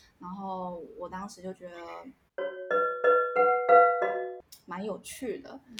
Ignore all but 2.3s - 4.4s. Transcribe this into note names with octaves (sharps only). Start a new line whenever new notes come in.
F#4 C#5
B4 D#5
B4 D#5
B4 F#5
B4 F5
F#4 D#5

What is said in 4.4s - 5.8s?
蛮有趣的，